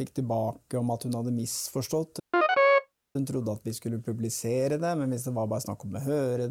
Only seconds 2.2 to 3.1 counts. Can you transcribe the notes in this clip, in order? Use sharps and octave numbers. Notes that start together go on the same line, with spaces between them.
F4
D#5
F#5
C#5